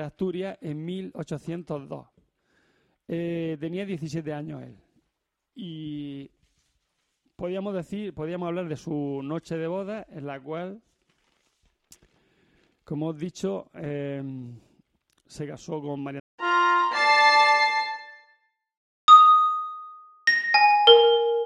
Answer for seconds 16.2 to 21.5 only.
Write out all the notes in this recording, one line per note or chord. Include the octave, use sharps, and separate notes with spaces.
F4 A#5
D5 A5 A6 C7
D#6
A#6
G#5
A#4